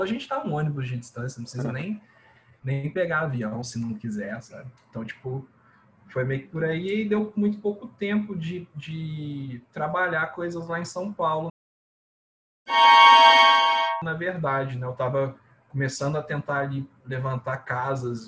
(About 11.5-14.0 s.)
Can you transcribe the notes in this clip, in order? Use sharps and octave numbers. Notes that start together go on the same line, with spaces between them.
E5 G#5 A#5 C#6 G6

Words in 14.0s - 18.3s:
na verdade, né? Eu estava começando a tentar ali levantar casas